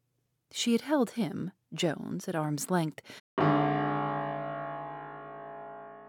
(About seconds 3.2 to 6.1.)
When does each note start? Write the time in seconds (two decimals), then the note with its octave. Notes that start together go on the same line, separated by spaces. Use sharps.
3.38 G#1 D3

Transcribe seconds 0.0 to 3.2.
She had held him, Jones, at arm's length